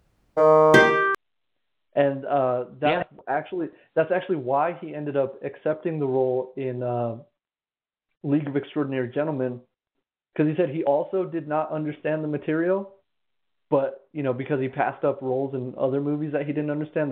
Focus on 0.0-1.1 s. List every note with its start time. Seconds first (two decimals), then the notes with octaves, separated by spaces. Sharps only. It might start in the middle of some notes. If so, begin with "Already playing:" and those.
0.37 D#3
0.74 G4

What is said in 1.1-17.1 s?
And uh, that's yeah. actually that's actually why he ended up accepting the role in uh, League of Extraordinary Gentlemen, because he said he also did not understand the material, but you know because he passed up roles in other movies that he didn't understand